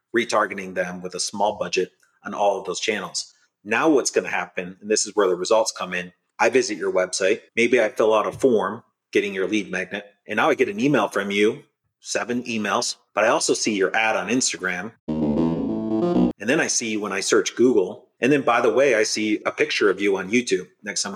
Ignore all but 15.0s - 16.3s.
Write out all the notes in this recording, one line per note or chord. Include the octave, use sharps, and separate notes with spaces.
D#2
D2
E2
A1
A2
A2
F3
B1